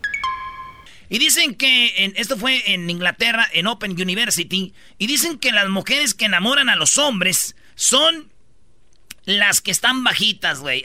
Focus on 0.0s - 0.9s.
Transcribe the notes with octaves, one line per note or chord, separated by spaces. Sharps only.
G#6
C#7
C6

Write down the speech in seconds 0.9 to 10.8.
y dicen que, esto fue en Inglaterra, en Open University, y dicen que las mujeres que enamoran a los hombres son las que están bajitas, güey.